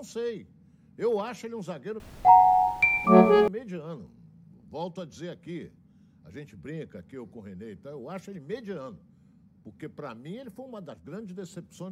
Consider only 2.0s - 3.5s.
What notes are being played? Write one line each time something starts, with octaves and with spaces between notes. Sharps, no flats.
F#5 G#5 A#5
D7
F#3 A3 D6
G#4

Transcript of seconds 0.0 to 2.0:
sei. Eu acho ele um zagueiro